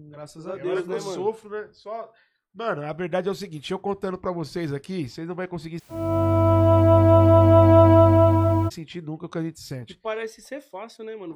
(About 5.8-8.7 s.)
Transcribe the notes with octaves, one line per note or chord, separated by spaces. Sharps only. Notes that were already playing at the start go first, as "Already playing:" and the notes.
G1 E4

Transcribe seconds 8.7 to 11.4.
sentir nunca o que a gente E sente. parece ser fácil, né, mano?